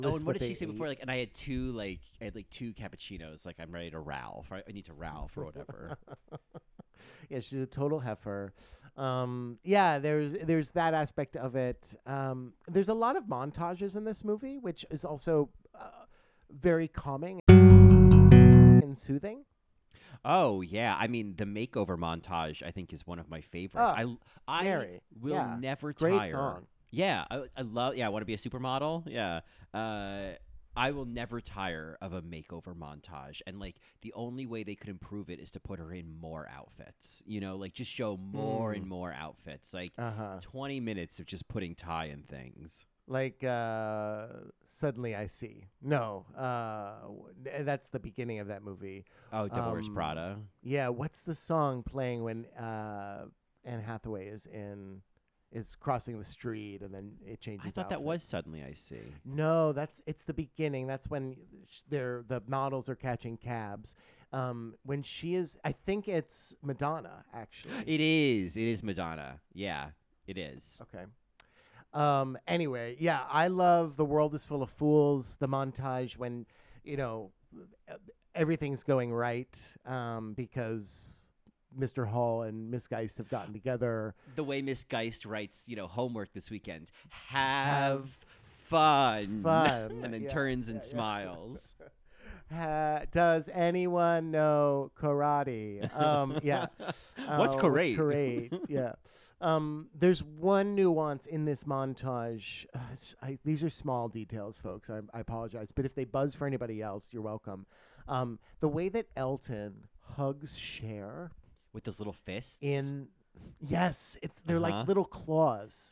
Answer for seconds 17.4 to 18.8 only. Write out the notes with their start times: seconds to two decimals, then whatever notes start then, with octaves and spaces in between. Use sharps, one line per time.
17.49 G2 F#3
17.70 G1
17.90 G1
18.11 G1
18.31 B2 F#3
18.52 E1